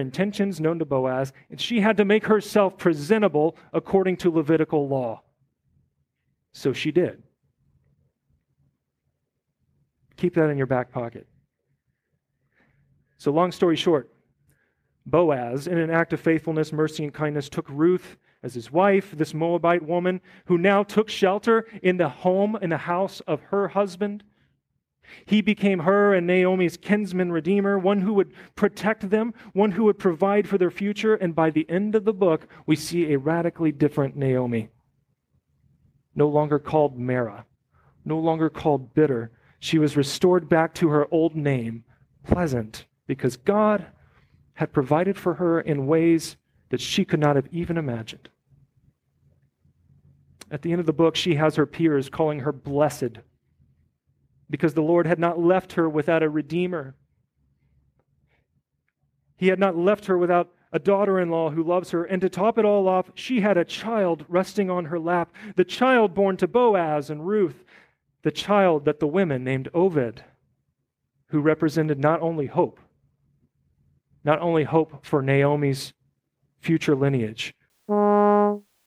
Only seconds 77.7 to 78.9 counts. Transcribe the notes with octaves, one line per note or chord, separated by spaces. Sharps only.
G#3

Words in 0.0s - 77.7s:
intentions known to Boaz, and she had to make herself presentable according to Levitical law. So she did. Keep that in your back pocket. So, long story short, Boaz, in an act of faithfulness, mercy, and kindness, took Ruth as his wife, this Moabite woman who now took shelter in the home, in the house of her husband. He became her and Naomi's kinsman redeemer, one who would protect them, one who would provide for their future. And by the end of the book, we see a radically different Naomi. No longer called Mara, no longer called bitter, she was restored back to her old name, Pleasant, because God had provided for her in ways that she could not have even imagined. At the end of the book, she has her peers calling her blessed because the Lord had not left her without a redeemer. He had not left her without a daughter in law who loves her. And to top it all off, she had a child resting on her lap, the child born to Boaz and Ruth the child that the women named Obed, who represented not only hope, not only hope for Naomi's future lineage,